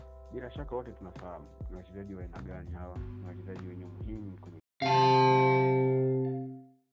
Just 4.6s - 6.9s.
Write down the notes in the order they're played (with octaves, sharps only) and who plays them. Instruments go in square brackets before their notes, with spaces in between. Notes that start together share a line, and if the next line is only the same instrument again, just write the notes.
[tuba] C3 [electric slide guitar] F5 A5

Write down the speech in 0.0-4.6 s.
Bila shaka wote tunafahamu ni wachezaji wa aina gani hawa, ni wachezaji wenye umuhimu kwenye